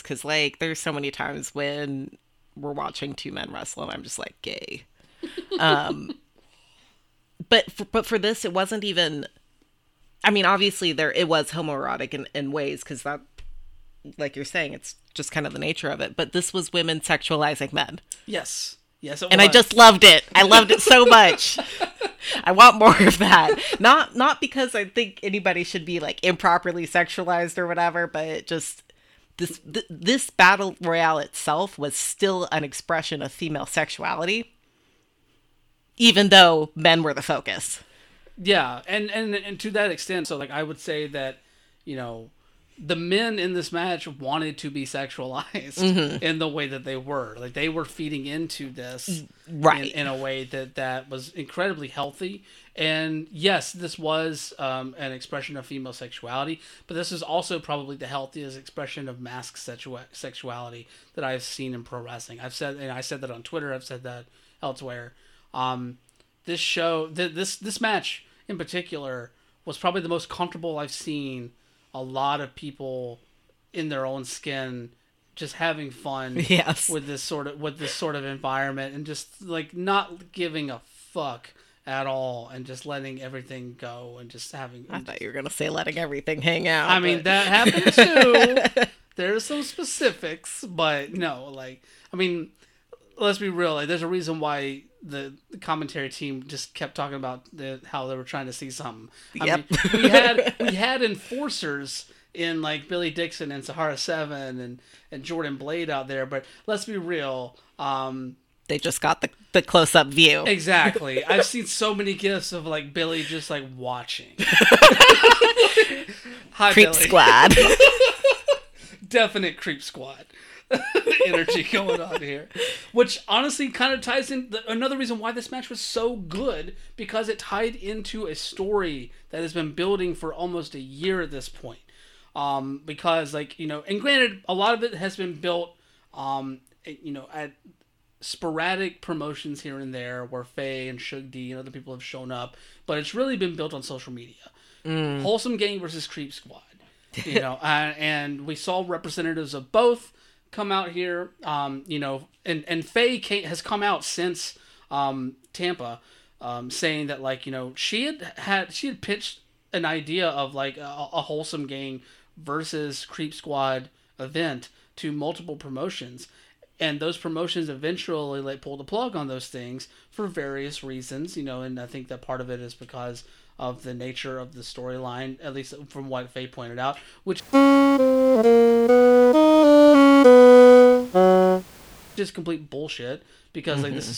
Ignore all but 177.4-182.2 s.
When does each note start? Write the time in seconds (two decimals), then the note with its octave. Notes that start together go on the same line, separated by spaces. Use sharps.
177.54 C#4
177.98 C4
178.36 A3
178.43 A#3
178.88 B3
179.33 D#4
179.64 D4
179.94 C#4
180.24 B3
181.14 F#3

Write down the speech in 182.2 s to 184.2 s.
is complete bullshit because like this is